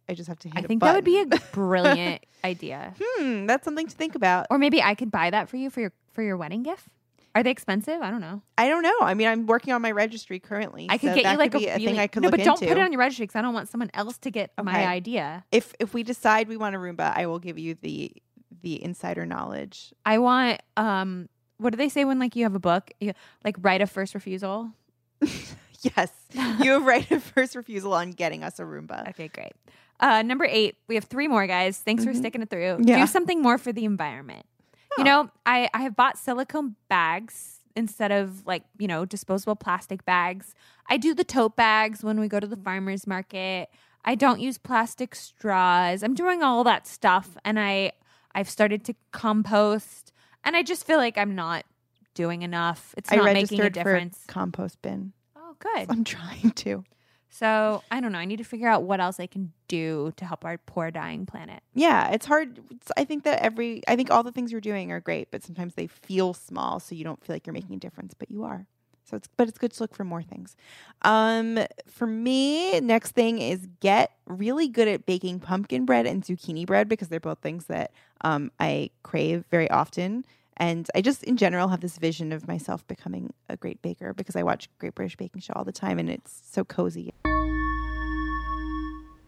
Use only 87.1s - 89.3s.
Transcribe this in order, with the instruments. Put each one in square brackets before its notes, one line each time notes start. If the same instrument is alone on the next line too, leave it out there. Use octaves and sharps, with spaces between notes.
[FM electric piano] A1 D#4 C#6 A6